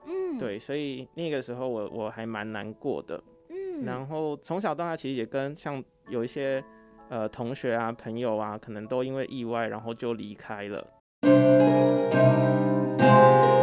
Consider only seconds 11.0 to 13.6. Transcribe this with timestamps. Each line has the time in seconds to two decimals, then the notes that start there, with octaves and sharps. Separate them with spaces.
11.23 C3 G3 D4 C5
11.60 G#4
11.67 A#4
12.11 C3 G3 D4 D#4
12.99 C3 F3 G#3 C4 G4
13.43 A#4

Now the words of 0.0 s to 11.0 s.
嗯，对，所以那个时候我我还蛮难过的。嗯，然后从小到大其实也跟像有一些呃同学啊、朋友啊，可能都因为意外然后就离开了。